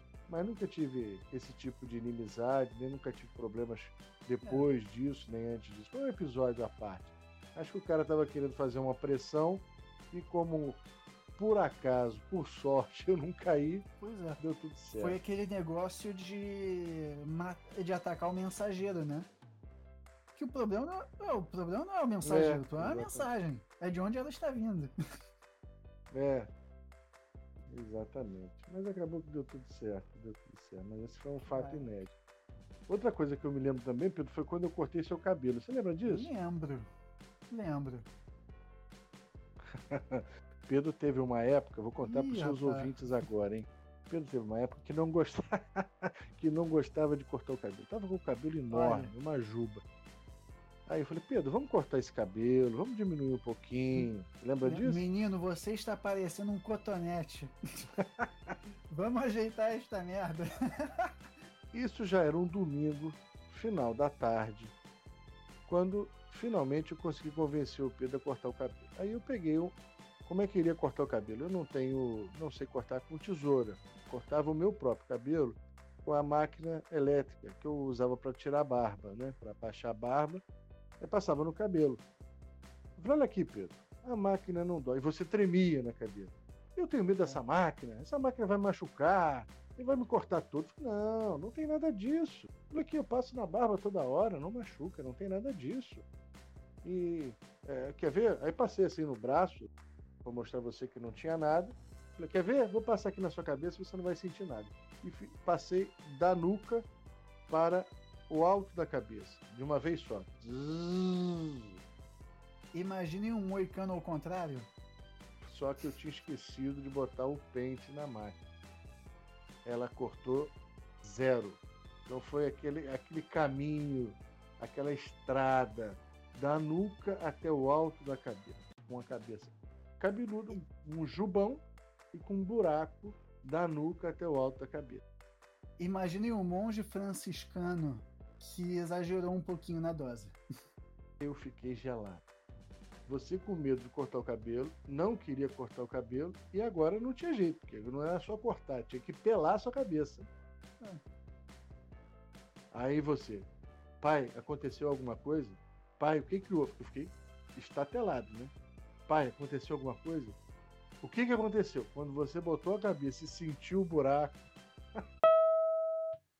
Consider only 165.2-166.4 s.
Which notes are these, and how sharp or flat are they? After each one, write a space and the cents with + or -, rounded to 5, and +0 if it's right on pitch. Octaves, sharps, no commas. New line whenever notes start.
E5 -35